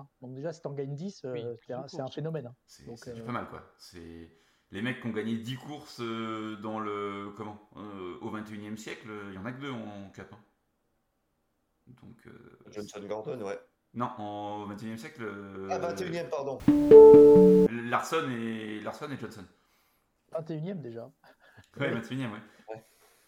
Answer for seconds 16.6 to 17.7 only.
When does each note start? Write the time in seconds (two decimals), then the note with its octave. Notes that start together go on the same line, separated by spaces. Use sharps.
16.68 D4
16.91 A4
17.14 D4
17.36 F#3